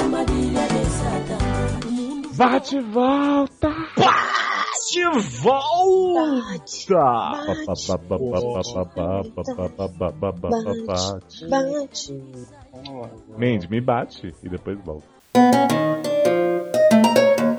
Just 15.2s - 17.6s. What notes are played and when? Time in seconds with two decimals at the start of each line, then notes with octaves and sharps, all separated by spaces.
15.35 B3
15.53 C#4
15.70 D#3
16.04 D4
16.25 F3
16.74 D#5
16.91 A3
17.04 A#5
17.16 C#5
17.38 D#2